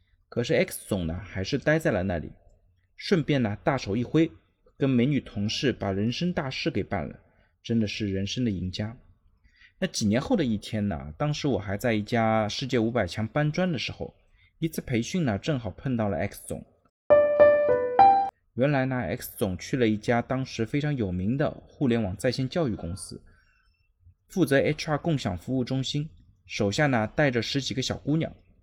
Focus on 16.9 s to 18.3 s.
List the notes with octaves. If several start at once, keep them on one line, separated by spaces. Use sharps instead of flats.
D5
D5
B4
G5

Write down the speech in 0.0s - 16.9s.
可是 X 总呢，还是待在了那里，顺便呢，大手一挥，跟美女同事把人生大事给办了，真的是人生的赢家。那几年后的一天呢，当时我还在一家世界五百强搬砖的时候，一次培训呢，正好碰到了 X 总。